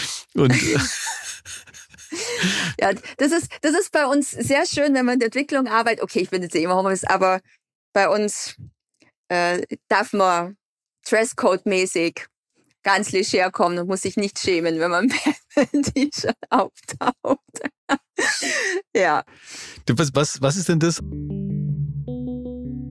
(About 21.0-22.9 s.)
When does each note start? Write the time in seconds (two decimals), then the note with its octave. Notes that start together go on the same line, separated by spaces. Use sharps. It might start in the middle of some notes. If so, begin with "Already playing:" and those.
Already playing: D2 D3 G3
21.12 D3
21.30 G3
21.50 D3
21.69 C#2
21.88 C#2
22.08 B3
22.27 B3
22.45 B3
22.65 C#3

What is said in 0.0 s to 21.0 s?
Und äh, ja, das ist, das ist bei uns sehr schön, wenn man in der Entwicklung arbeitet. Okay, ich bin jetzt eh immer Homeoffice, aber bei uns äh, darf man Dresscode-mäßig ganz leger kommen und muss sich nicht schämen, wenn man ein T-Shirt auftaucht. ja. Was, was, was ist denn das?